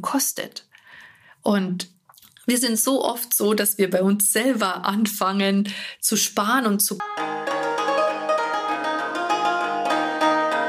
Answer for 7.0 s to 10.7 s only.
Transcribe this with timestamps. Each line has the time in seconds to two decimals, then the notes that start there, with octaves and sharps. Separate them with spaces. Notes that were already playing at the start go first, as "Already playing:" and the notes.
Already playing: G#4
7.17 D#3 G#3
7.47 D#3 G#3 C#5
7.63 A#4
7.78 D#3 G#3 G#4
7.88 C#5
7.98 D#5
8.08 D#3 G#3
8.29 D#5
8.38 G#3 A#4
8.43 D#3
8.53 G#4
8.68 C#3 F3 A#3 D#4
8.84 D#4
8.99 C#3 F3 A#3
9.15 F4
9.29 D#3 G#3 G#4
9.45 F4
9.61 D#3 G#3
9.85 C#4
9.90 D#3 A#3 D#4
10.21 D#3 A#3 D#4
10.51 C#3 A#3